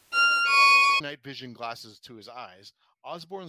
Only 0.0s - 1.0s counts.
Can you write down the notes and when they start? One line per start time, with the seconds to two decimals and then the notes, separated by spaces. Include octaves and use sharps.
0.13 F6
0.48 C#6 D#7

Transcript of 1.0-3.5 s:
night vision glasses to his eyes, Osbourne